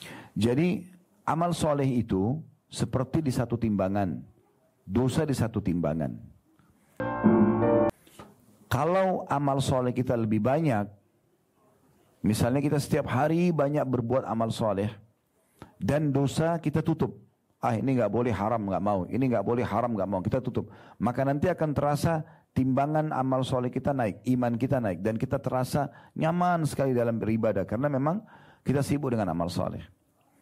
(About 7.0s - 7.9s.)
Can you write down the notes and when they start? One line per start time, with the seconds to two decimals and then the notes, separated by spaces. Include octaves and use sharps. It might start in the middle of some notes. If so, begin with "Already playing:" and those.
Already playing: A#1 C5
7.24 A2 F3
7.61 A#1 A#4 D5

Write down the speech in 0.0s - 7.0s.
Jadi amal soleh itu seperti di satu timbangan, dosa di satu timbangan.